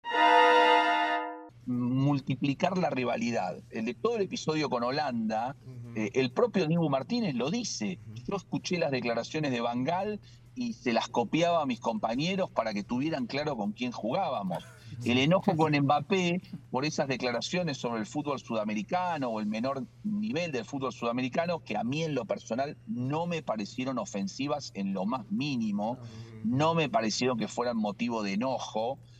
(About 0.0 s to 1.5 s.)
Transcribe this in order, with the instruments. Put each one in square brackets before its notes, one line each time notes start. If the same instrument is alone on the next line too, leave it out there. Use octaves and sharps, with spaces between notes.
[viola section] D#4 B4 F5 A5 A#5